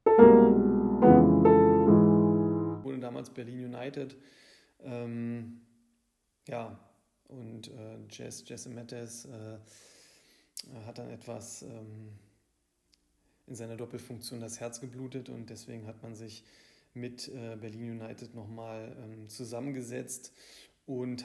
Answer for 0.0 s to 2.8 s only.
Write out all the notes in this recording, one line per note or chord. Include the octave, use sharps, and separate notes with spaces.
A4
C2 B2 G#3 A#3 A#4
F2 C#3 E3 G#3 B3 B4
A4
G#2 E3 G#3